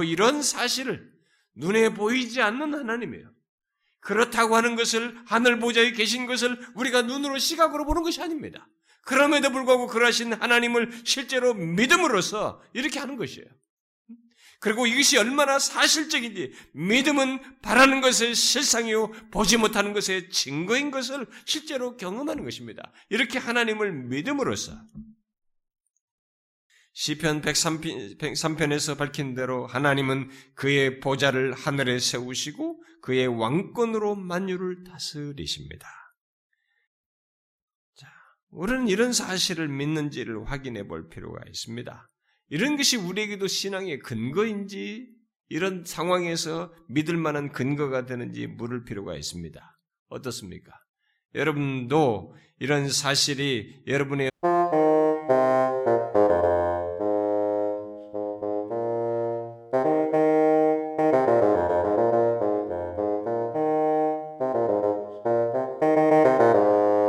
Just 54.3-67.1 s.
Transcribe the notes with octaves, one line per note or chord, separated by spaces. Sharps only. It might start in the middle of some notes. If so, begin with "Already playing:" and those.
F3
D#3
C3
A#2
G#2
F2
F2
G#2
G#2
G#2
A#2
C3
D#3
D#3
D#3
C3
A#2
G#2
F2
F2
G#2
A#2
A#2
G#2
F2
G#2
A#2
D#3
C3
A#2
G#2
G#2
A#2
C3
D#3
D#3
D#3
C3
A#2
G#2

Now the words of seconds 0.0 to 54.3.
이런 사실을 눈에 보이지 않는 하나님이에요. 그렇다고 하는 것을 하늘 보좌에 계신 것을 우리가 눈으로 시각으로 보는 것이 아닙니다. 그럼에도 불구하고 그러신 하나님을 실제로 믿음으로써 이렇게 하는 것이에요. 그리고 이것이 얼마나 사실적인지 믿음은 바라는 것의 실상이요 보지 못하는 것의 증거인 것을 실제로 경험하는 것입니다. 이렇게 하나님을 믿음으로써 시편 103편 에서 밝힌 대로 하나님은 그의 보좌를 하늘에 세우시고 그의 왕권으로 만유를 다스리십니다. 자, 우리는 이런 사실을 믿는지를 확인해 볼 필요가 있습니다. 이런 것이 우리에게도 신앙의 근거인지 이런 상황에서 믿을 만한 근거가 되는지 물을 필요가 있습니다. 어떻습니까? 여러분도 이런 사실이 여러분의